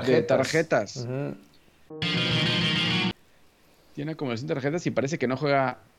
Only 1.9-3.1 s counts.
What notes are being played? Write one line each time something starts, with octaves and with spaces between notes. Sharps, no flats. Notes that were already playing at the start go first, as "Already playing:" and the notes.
Already playing: D#3
D3 F3
B2
F3
A#2
G#2 D#3
G#2 F3
D#3
A#2 F3
F#3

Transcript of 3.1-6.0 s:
Tiene acumulación de tarjetas y parece que no juega.